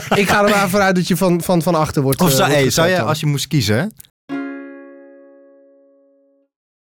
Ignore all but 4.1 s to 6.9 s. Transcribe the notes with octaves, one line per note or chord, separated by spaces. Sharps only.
C#4 F4 G#4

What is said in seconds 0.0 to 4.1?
ik ga er maar vanuit dat je van, van, van achter wordt Of eh, zou, wordt hey, zou je, als je moest kiezen,